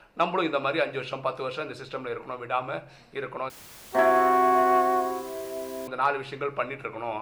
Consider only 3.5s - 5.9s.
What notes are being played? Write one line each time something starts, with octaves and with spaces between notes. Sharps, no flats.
C3 E4 F#4